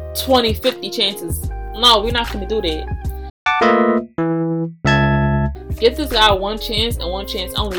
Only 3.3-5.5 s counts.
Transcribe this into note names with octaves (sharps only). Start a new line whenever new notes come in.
F#5 A5 D6
A3 A#3 F4 B4 D#5 E5
E3
C#2 E5 A5 G#6